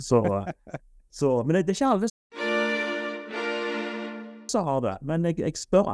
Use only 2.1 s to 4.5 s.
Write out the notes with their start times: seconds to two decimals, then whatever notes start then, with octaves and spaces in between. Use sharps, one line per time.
2.36 A3 D4 F4 A#4 D5
3.29 A3 D4 F4 A#4